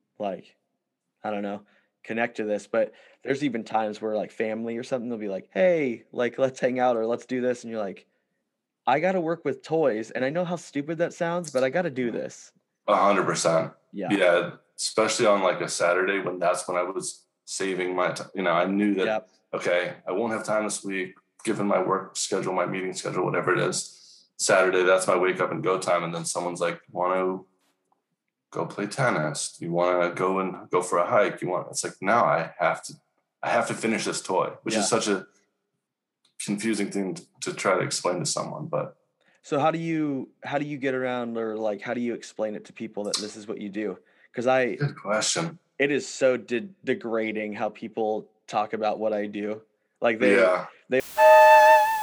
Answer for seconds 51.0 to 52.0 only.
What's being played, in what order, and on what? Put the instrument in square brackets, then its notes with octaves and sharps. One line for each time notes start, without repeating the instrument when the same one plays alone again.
[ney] D#5 [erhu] A5